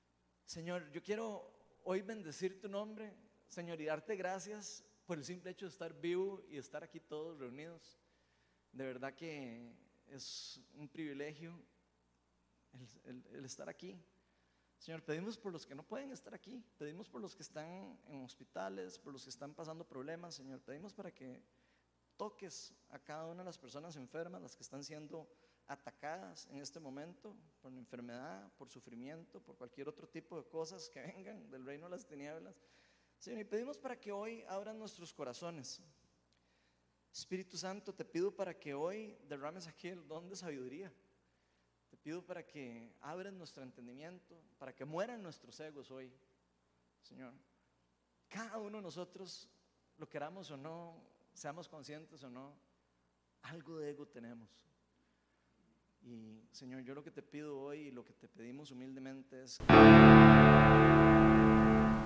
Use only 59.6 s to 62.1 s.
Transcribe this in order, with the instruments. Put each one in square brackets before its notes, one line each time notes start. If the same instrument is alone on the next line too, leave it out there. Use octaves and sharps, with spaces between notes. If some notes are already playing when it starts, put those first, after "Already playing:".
[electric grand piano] D2 A2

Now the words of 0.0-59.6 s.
Señor, yo quiero hoy bendecir tu nombre, Señor, y darte gracias por el simple hecho de estar vivo y estar aquí todos reunidos. De verdad que es un privilegio el, estar aquí. Señor, pedimos por los que no pueden estar aquí, pedimos por los que están en hospitales, por los que están pasando problemas, Señor, pedimos para que toques a cada una de las personas enfermas, las que están siendo atacadas en este momento por enfermedad, por sufrimiento, por cualquier otro tipo de cosas que vengan del reino de las tinieblas. Señor, y pedimos para que hoy abran nuestros corazones. Espíritu Santo, te pido para que hoy derrames aquí el don de sabiduría. Te pido para que abran nuestro entendimiento, para que mueran nuestros egos hoy, Señor. Cada uno de nosotros, lo queramos o no, seamos conscientes o no, algo de ego tenemos. Y Señor, yo lo que te pido hoy y lo que te pedimos humildemente es